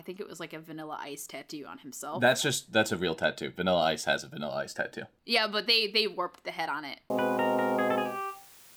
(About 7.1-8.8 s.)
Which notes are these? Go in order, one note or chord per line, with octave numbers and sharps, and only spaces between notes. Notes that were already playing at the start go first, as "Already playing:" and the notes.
Already playing: B2 G#3 C4
B4
A#4
A#4
G#4
A4
G#4
G4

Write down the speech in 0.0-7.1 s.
I think it was like a Vanilla Ice tattoo on himself. that's just that's a real tattoo. Vanilla Ice has a Vanilla Ice tattoo. yeah, but they they warped the head on it.